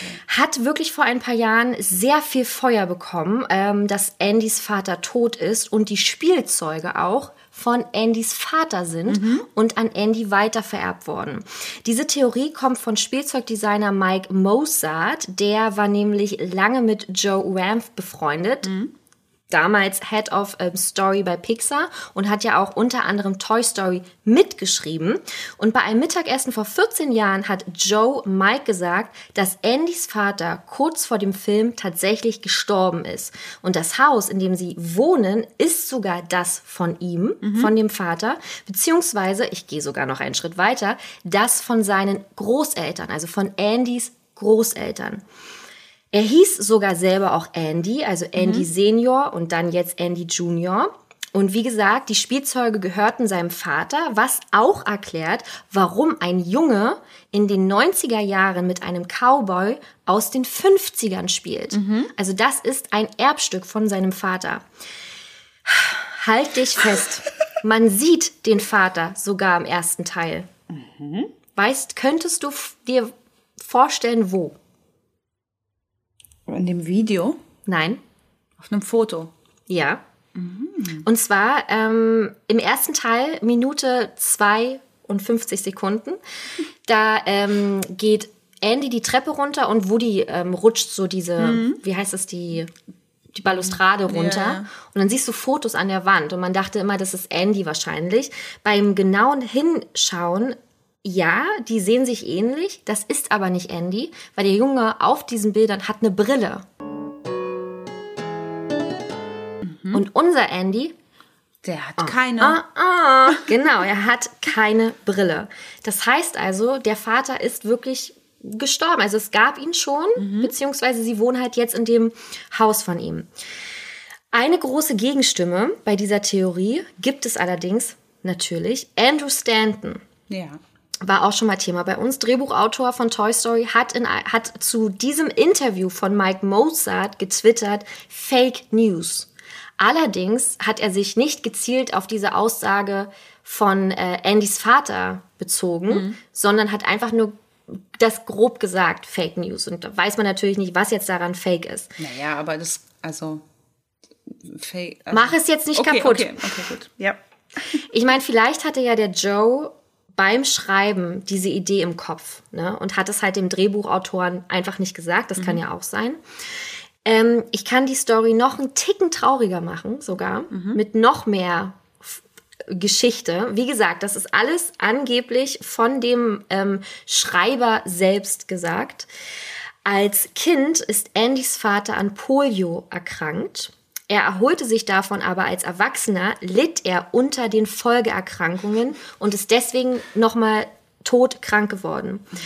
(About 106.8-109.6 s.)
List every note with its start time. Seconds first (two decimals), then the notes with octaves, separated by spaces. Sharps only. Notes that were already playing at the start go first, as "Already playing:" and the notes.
Already playing: D2 D3 G#3 C#5
107.25 G#2 F#3 B4
107.87 G#4
108.17 G#2 E3 G#3 G#4
108.70 D4
108.80 E4
108.90 F#4
109.00 G#4
109.09 G#2 G#3 A4